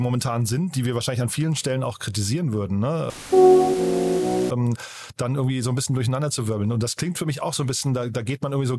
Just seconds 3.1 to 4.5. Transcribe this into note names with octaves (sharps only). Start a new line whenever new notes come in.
D#3 A#3 C#4 F#4
F3 A#3 C#4 F#4
B2 F#3 B3 D#4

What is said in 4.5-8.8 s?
ähm, dann irgendwie so ein bisschen durcheinander zu wirbeln. Und das klingt für mich auch so ein bisschen, da, da geht man irgendwie so